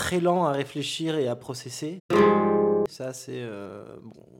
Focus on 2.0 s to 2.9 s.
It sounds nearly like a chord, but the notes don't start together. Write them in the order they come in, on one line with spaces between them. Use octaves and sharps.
F3 G#2 G3 G#3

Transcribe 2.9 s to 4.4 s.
Ça, c'est euh, bon,